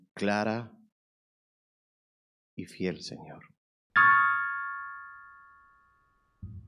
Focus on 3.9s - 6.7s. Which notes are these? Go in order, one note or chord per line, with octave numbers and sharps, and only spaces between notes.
C#6 D#6 F6 G#6 A6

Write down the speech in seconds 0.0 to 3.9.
clara y fiel, Señor.